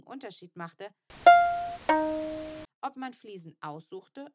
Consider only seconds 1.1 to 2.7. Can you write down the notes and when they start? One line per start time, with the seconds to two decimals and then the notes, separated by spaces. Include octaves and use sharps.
1.26 F5
1.89 D#4